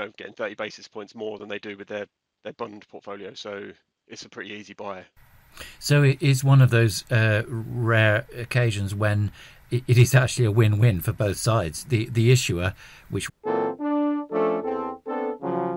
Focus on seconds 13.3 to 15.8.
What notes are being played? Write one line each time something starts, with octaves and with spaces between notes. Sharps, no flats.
A#2 E3 F#3 A#3 C4 A4
D4
F3 A3 C#4 D4 A4
E2 C4 A4
B3 C4 D4 A4
C#3 F3 F#3